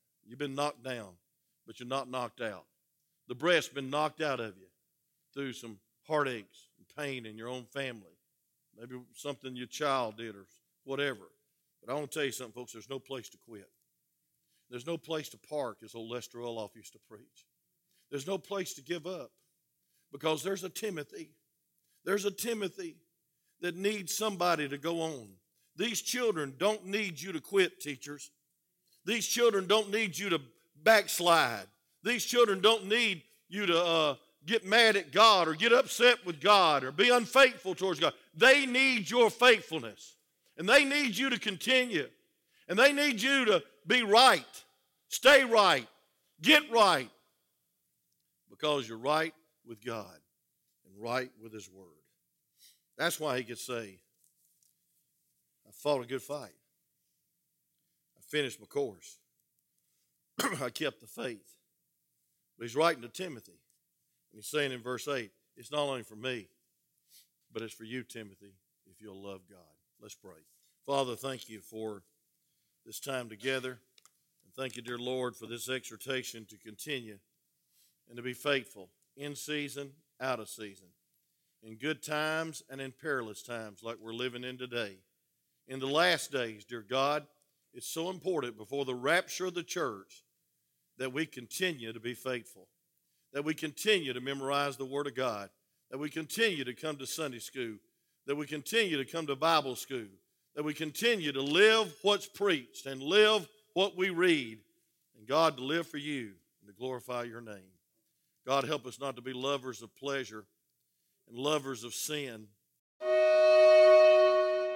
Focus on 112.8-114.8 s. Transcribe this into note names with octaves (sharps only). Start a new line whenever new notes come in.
F#4 D#5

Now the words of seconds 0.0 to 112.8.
You've been knocked down, but you're not knocked out. The breast's been knocked out of you through some heartaches and pain in your own family. Maybe something your child did or whatever. But I want to tell you something, folks, there's no place to quit. There's no place to park, as old Lester Roloff used to preach. There's no place to give up because there's a Timothy. There's a Timothy that needs somebody to go on. These children don't need you to quit, teachers. These children don't need you to backslide. These children don't need you to uh, get mad at God or get upset with God or be unfaithful towards God. They need your faithfulness. And they need you to continue. And they need you to be right, stay right, get right, because you're right with God and right with His Word. That's why he could say, I fought a good fight I finished my course. I kept the faith. But he's writing to Timothy. And he's saying in verse 8, it's not only for me, but it's for you, Timothy, if you'll love God. Let's pray. Father, thank you for this time together. And thank you, dear Lord, for this exhortation to continue and to be faithful in season, out of season, in good times and in perilous times like we're living in today. In the last days, dear God, it's so important before the rapture of the church that we continue to be faithful, that we continue to memorize the Word of God, that we continue to come to Sunday school, that we continue to come to Bible school, that we continue to live what's preached and live what we read, and God to live for you and to glorify your name. God, help us not to be lovers of pleasure and lovers of sin.